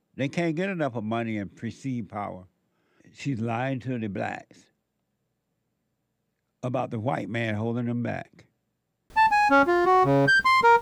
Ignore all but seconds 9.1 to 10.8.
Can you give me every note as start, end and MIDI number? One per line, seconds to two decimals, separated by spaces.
9.17 9.26 81
9.31 9.48 80
9.50 9.62 61
9.67 9.85 65
9.85 10.03 66
10.04 10.25 49
10.28 10.39 91
10.45 10.60 84
10.63 10.76 70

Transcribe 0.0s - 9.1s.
They can't get enough of money and perceived power. She's lying to the blacks about the white man holding them back.